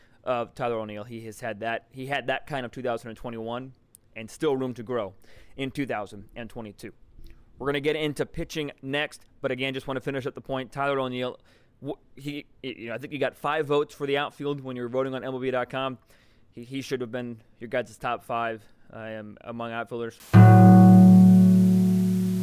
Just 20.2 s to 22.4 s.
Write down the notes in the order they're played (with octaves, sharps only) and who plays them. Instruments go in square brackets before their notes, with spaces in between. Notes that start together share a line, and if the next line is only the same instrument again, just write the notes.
[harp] A2 F#3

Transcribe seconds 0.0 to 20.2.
of Tyler O'Neill. He has had that. He had that kind of 2021, and still room to grow in 2022. We're going to get into pitching next, but again, just want to finish up the point. Tyler O'Neill, he, you know, I think he got five votes for the outfield when you were voting on MLB.com. He, he should have been your guys' top five um, among outfielders.